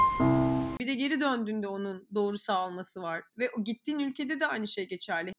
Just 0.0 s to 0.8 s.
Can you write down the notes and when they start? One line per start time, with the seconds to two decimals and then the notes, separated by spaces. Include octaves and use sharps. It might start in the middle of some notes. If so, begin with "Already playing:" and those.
Already playing: C6
0.20 C2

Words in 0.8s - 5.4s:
Bir de geri döndüğünde onun doğru sağlaması var. Ve o gittiğin ülkede de aynı şey geçerli.